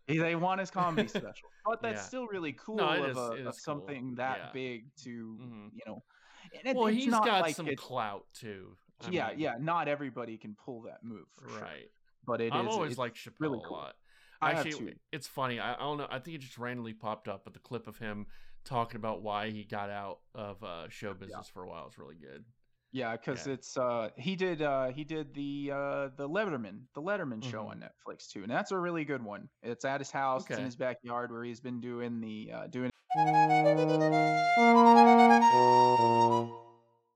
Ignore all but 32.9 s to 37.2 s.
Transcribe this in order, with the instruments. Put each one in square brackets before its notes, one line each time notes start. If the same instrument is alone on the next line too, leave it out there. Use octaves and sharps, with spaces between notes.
[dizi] F#5
[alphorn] D#3 [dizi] G#5
[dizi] F#5
G#5
F#5
D5
B4
B4
D#5
F5
[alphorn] A#3
[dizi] B5
A#5
G#5
F#5
F#5
G#5
A#5
[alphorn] B2
A#2
[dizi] B5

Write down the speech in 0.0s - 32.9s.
They- want his comedy special, but that's Yeah. still really cool No, of, is- a, of cool. something that Yeah. big to Mhm. you know. It- Well, he's got like some it's- clout too. I yeah, mean, yeah. Not everybody can pull that move for sure, right. but it I've is- always it's liked Chappelle really a lot. I Actually, it's funny. I, I don't know. I think it just randomly popped up, but the clip of him talking about why he got out of uh, show business for a while is really good. Yeah, because Yeah. it's uh he did uh he did the uh the Letterman the Letterman show Mhm. on Netflix too, and that's a really good one. It's at his house, it's in his backyard where he's been doing the uh, doing